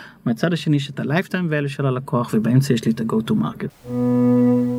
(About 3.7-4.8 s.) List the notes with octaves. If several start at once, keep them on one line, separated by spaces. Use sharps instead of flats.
B2 B3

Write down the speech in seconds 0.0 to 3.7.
מהצד השני יש את ה-lifetime value של הלקוח ובאמצע יש לי את ה-go to market